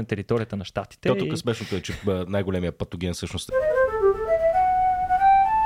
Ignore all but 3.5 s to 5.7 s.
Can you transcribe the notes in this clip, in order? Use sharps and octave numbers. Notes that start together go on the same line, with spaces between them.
C5
D#5
B4
C5
A4
G4
A4
E5
E5
F#5
F#5
G5
A5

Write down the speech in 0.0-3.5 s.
територията на щатите. То тук И- смешното е, че най-големия патоген всъщност